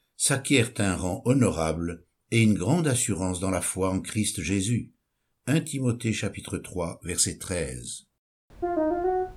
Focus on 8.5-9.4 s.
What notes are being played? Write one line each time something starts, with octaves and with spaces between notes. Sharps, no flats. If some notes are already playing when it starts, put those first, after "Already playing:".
F4
D#4
F4
F#4